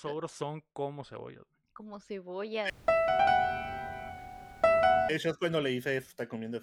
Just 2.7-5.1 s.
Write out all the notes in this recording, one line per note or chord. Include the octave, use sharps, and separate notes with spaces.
E5
F#5
G5
F#5
E5
F#5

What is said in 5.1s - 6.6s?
Es cuando le hice eso, está comiendo